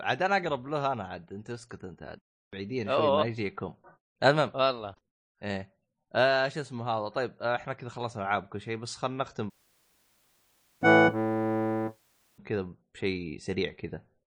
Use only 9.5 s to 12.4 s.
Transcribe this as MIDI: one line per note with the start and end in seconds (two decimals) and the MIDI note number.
10.84 11.07 45
10.84 11.07 52
10.84 11.07 78
11.12 11.87 45